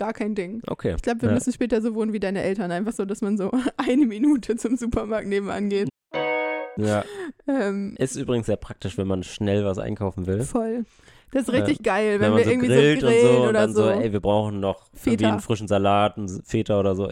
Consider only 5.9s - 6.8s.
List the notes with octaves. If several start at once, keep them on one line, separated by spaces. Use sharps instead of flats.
D#4 B4 C#5 F#5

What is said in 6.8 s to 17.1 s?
Ja. Ähm, Ist übrigens sehr praktisch, wenn man schnell was einkaufen will. Voll. Das ist richtig geil, wenn, Wenn wir so irgendwie grillt so und grillen so und oder dann so. so, ey, wir brauchen noch Feta. einen frischen Salat, einen Feta oder so.